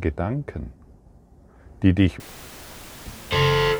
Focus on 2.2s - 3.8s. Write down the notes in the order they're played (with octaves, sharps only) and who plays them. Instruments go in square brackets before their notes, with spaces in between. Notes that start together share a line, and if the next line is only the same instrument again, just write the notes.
[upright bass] A3
[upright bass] F#1 C#3 [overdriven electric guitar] A4 C5